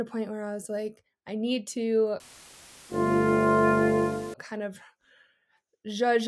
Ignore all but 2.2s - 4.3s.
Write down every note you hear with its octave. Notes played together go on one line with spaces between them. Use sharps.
G1 A3 F4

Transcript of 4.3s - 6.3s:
kind of judge